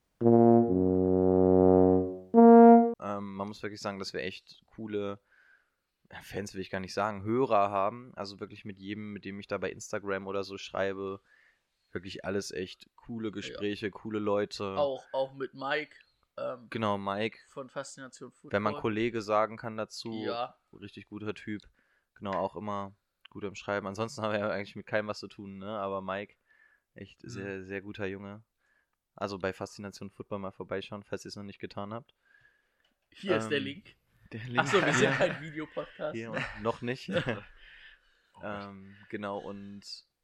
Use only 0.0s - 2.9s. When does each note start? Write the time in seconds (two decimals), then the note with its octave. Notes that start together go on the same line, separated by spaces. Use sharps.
0.21 A#2
0.70 F#2
2.34 A#3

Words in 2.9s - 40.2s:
Ähm, man muss wirklich sagen, dass wir echt coole Fans will ich gar nicht sagen, Hörer haben. Also wirklich mit jedem, mit dem ich da bei Instagram oder so schreibe, wirklich alles echt coole Gespräche, coole Leute. Auch, auch mit Mike ähm, Genau, Mike. von Faszination Football. Wenn man Kollege sagen kann dazu, Ja. richtig guter Typ. Genau, auch immer gut am Schreiben. Ansonsten haben wir ja eigentlich mit keinem was zu tun, ne? Aber Mike, echt sehr, sehr guter Junge. Also bei Faszination Football mal vorbeischauen, falls ihr es noch nicht getan habt. Hier ist der ähm, Link. Der Achso, wir sind kein Videopodcast. hier noch nicht. Oh ähm, genau, und